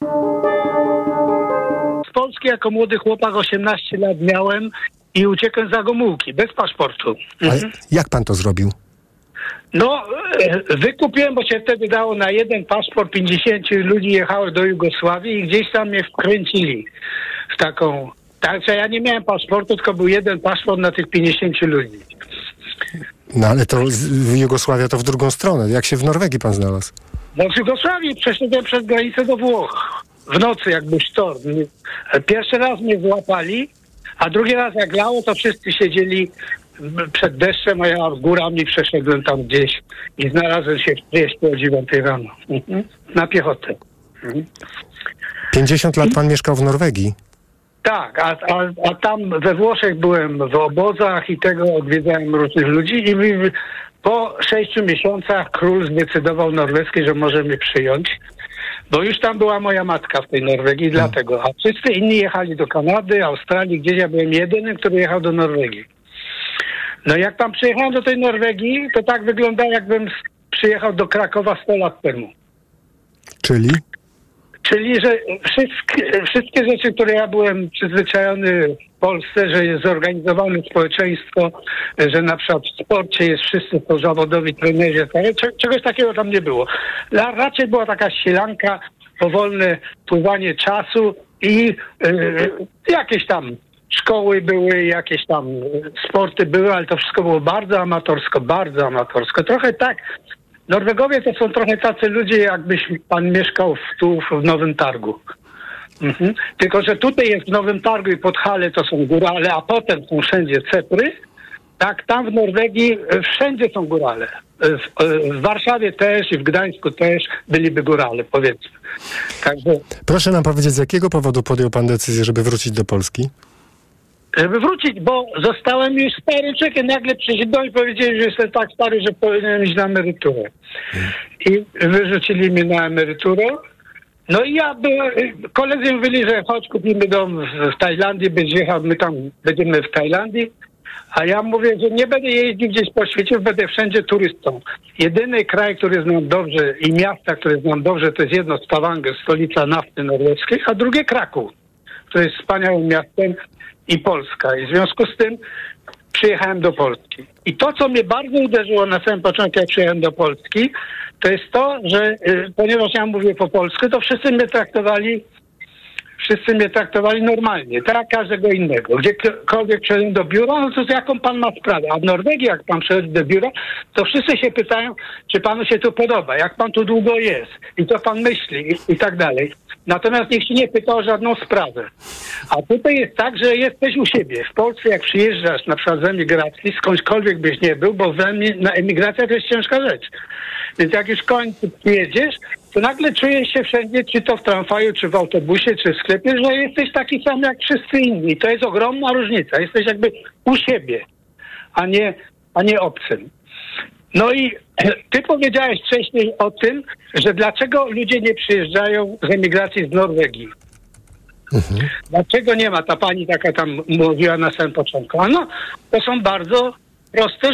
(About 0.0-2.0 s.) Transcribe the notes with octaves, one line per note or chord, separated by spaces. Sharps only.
D4
G#4
G#4 D5
D4
G#4
D4
G#4
C5
D4